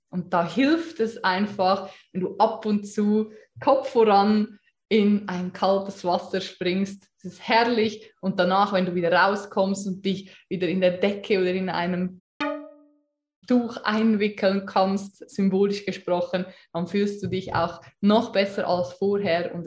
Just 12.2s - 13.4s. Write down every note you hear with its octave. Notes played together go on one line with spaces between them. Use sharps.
D4 D#5